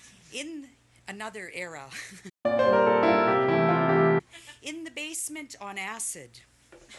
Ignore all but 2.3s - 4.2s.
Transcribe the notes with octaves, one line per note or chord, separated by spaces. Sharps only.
A#2 D5
C5
G3
A#4
A#2 A4
E4
G3 F4
C3 G4
E3 A3 E4
C3 F4
E3 A3 G4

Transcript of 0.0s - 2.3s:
In another era,